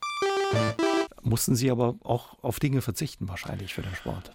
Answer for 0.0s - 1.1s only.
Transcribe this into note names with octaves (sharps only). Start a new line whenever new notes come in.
D6
G4
A2 D5
E4 G4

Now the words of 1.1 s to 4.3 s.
Mussten Sie aber auch auf Dinge verzichten wahrscheinlich für den Sport?